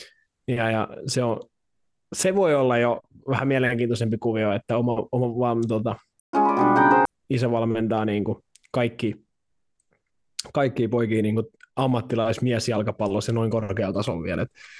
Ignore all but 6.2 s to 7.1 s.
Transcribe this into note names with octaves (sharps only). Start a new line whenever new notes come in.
G#3 C#4 F4
D5 B5
B2 G3 D4
C#3 F#5 G5 A#5
G#4 A#4 C5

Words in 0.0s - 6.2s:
Ja, ja se, on, se voi olla jo vähän mielenkiintoisempi kuvio, että oma, oma vaan, tota,